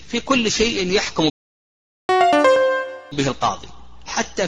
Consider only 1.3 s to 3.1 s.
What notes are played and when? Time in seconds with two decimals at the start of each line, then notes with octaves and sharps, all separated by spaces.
2.09 F#4
2.21 F5
2.33 D4
2.44 C5
2.56 C5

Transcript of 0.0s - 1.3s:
في كل شيء يحكم